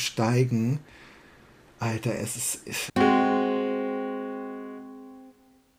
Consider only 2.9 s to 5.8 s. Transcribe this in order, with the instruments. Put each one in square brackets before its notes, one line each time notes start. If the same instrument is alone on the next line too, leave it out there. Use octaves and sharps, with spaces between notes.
[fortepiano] G#3 F#4 [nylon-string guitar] C4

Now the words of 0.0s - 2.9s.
steigen, Alter, es ist.